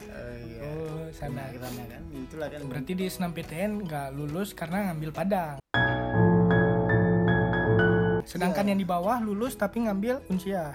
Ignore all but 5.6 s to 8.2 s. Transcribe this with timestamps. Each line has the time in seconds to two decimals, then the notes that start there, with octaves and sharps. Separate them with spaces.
5.74 B1 G#6
6.13 A2 F3
6.51 B1 G#6
6.89 A2 F3 A6
7.27 B1 G#6
7.53 G#6
7.65 A2 F3
7.79 F#6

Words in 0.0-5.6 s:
Oh, iya. Oh sana. Sana kan, itulah kan. Berarti di senam PTN nggak lulus karena ngambil Padang.